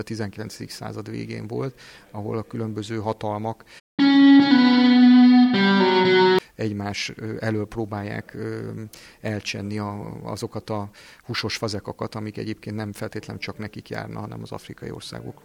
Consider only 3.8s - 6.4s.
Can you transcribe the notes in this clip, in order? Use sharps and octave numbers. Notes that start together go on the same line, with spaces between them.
C#4
C#4
B3
G3
F#3
F#3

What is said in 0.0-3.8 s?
19. század végén volt, ahol a különböző hatalmak